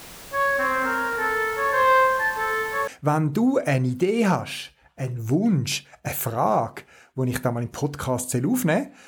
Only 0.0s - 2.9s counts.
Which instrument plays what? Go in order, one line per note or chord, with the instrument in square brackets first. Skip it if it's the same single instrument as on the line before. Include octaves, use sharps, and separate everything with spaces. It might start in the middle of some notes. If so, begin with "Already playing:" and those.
[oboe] C#5
C4
A#4
A4
C#5
C5
A5
A4
C#5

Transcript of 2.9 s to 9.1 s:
Wenn du eine Idee hast, ein Wunsch, eine Frage, wo ich da mal im Podcast aufnehmen